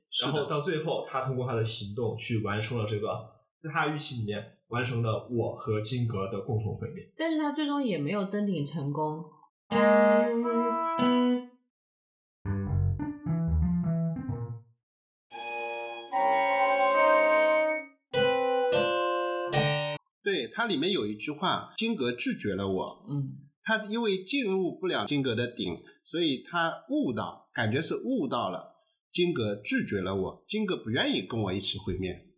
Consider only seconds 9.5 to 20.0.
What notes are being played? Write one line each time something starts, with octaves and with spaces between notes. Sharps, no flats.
G#3 A#3
E4
B3
G2
F#1
D4
E3
D#2
F3
E3
C4
A#2
A#2 G#5
C2 C3 C#4 C#5 G5 A#5 B5
D2 C5
D#4 C#7
C4 B4
D4 F4 C5
D3 G5 A#5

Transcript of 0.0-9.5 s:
然后到最后，他通过他的行动去完成了这个，在他的预期里面完成了我和金格的共同毁灭。但是他最终也没有登顶成功。